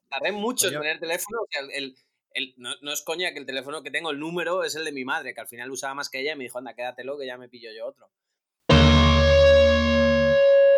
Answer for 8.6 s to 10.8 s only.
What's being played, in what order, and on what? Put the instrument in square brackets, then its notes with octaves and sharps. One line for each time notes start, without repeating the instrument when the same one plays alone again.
[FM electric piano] D#2 D3 A#3 [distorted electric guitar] C#5 C6